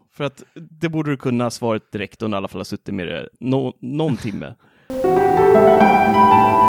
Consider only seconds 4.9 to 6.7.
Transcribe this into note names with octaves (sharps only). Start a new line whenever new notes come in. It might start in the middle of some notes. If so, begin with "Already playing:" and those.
Already playing: C4
E3 F#4
G4
E3
A4
G4
G3 E5
F#5
G3 G5
A2
B5
A2 A5